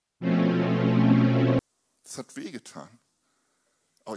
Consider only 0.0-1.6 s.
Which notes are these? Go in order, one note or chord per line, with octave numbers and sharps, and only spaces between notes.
B2 F3 A3 C4 C#4